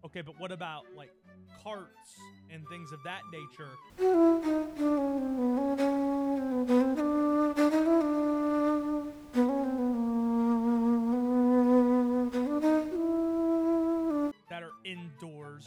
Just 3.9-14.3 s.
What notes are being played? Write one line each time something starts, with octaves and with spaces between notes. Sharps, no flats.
F#4
E4
D#4
D4
C#4
C4
B3
C#4
C#4
C4
B3
B3
C4
D#4
D4
D4
D#4
E4
D4
B3
C#4
C4
B3
A#3
B3
B3
D4
D#4
F#4
E4
D4